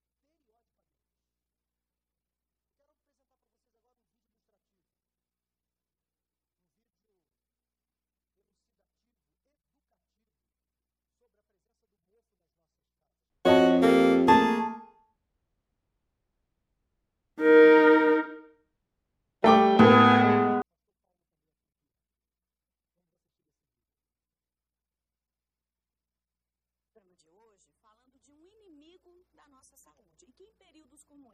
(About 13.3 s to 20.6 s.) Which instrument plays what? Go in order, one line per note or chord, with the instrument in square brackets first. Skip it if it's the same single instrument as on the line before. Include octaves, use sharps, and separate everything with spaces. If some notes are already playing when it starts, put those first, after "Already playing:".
[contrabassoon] F2 [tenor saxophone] F#4 [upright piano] C#5 D#5 A5
[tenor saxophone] A#3 [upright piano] G4 A4
[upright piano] A3 A#3 [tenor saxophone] G#4 [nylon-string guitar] A5
[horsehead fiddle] D#4 A#4
[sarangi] G3 [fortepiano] A3 G5 D6
[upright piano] A2 A#3 [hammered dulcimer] B3 [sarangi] G#5
[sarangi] G#3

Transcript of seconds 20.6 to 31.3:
Pastor Paulo também aqui. Vamos assistir esse vídeo. Programa de hoje falando de um inimigo da nossa saúde e que em períodos como